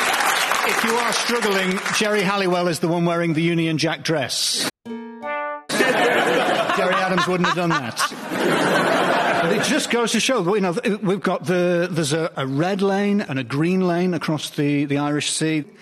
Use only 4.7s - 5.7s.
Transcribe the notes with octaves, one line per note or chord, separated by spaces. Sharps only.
A#3 A4
D4 F#5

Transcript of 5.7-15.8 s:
Gerry Adams wouldn't have done that. But it just goes to show, you know, we've got the, there's a, a red lane and a green lane across the, the Irish Sea.